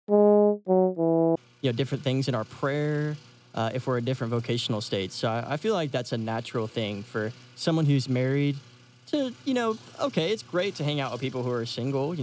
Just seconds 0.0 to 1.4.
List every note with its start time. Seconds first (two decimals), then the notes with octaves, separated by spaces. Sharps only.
0.10 G#3
0.68 F#3
0.98 E3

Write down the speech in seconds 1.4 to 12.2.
you know, different things in our prayer. Uh, if we're in different vocational states, so I, I feel like that's a natural thing for someone who's married to, you know, okay, it's great to hang out with people who are single, you